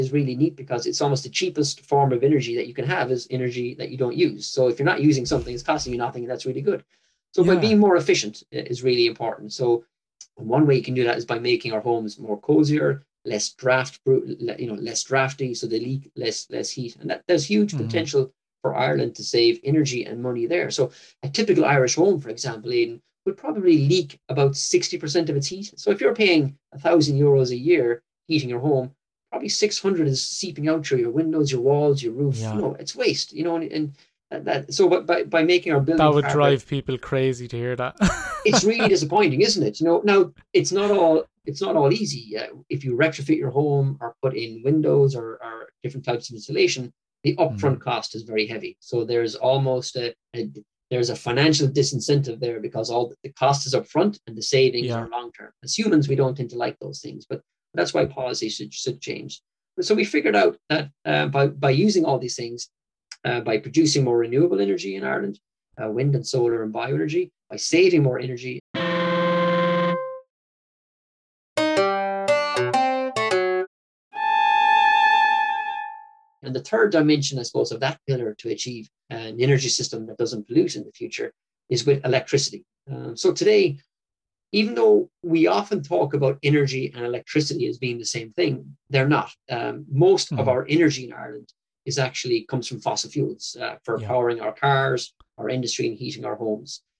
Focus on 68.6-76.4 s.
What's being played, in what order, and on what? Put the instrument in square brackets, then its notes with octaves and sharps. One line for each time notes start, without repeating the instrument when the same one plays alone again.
[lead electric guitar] F3 E4 [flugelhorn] C5
[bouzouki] D#4
G3
D4
B2
C4
A3
F#3
[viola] G#5 A5